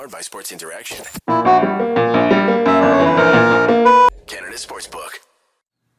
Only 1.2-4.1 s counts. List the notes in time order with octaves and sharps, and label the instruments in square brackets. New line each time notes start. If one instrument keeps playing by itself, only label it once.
[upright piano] A#2 [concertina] E4
[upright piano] A#1 [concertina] F#4
[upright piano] G3
A#3
A#2
A#1
G3
A#3
[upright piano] F#2 [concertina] E5
[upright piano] G1 [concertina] D5
[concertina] C#5
[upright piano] E3
[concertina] B4
[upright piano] A#1 [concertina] A#4
[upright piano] A#2
A#1
A#3
[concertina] B4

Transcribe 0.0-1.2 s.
Powered by Sports Interaction,